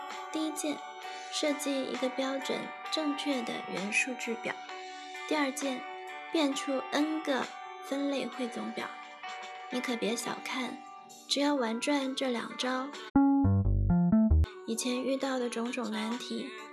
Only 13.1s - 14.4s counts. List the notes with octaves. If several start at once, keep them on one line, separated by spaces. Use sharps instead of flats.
C#4
G2
G1
F3
A3
D#2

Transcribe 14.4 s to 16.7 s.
以前遇到的种种难题，